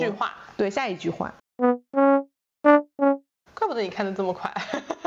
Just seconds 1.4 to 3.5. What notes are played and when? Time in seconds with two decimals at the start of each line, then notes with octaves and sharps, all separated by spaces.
1.61 B3
1.95 C#4
2.65 D4
3.00 C#4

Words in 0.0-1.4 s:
句话。对，下一句话。